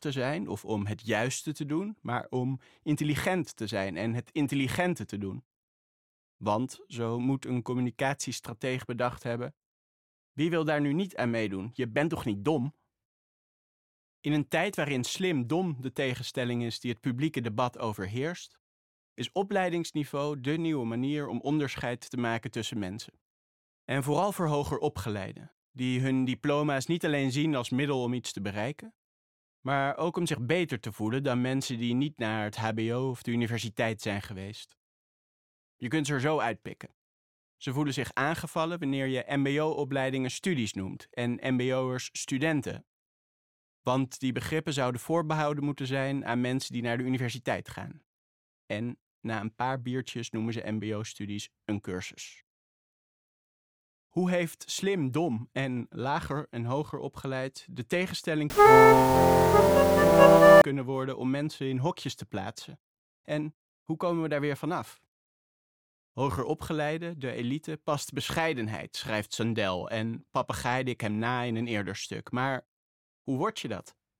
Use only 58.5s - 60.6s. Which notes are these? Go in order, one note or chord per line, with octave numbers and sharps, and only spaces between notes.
G#4
C3 A4
F2
G3 G#4
C#5
E3 D5
C#5
G3 D5